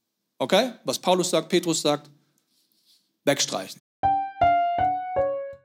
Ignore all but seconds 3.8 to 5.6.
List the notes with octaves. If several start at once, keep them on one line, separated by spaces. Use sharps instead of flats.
G5
F5
F#5
C#5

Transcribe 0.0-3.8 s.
Okay? Was Paulus sagt, Petrus sagt, wegstreichen.